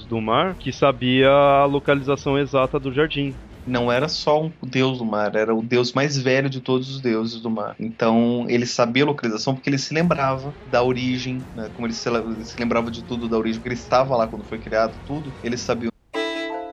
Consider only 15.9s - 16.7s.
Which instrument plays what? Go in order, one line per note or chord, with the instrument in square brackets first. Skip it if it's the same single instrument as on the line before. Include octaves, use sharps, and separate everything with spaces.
[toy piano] D4 A4 E5 G5 B5 [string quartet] E4
[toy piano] C5 F5 A5